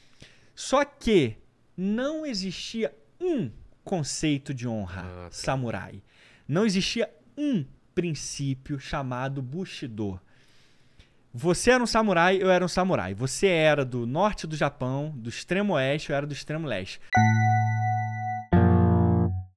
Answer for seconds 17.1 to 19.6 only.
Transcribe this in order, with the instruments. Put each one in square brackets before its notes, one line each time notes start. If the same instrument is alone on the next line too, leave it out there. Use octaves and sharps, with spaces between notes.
[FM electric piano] A2 F#5 B6
[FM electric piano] F#2 [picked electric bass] A#2 F3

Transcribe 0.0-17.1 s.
Só que não existia um conceito de honra Ah, tá. samurai. Não existia um princípio chamado Bushido. Você era um samurai, eu era um samurai. Você era do norte do Japão, do extremo oeste, eu era do extremo leste.